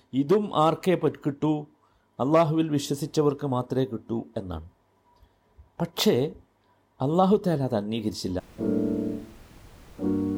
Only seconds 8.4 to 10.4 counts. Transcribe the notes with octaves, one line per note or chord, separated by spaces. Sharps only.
A2 G3 A#3 D4 A4
G2 F#3 A#3 F#4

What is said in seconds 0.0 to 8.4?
ഇതും ആർക്കേ കിട്ടൂ? അള്ളാഹുവിൽ വിശ്വസിച്ചവർക്ക് മാത്രമേ കിട്ടൂ എന്നാണ്. പക്ഷേ അള്ളാഹു താല അത് അംഗീകരിച്ചില്ല.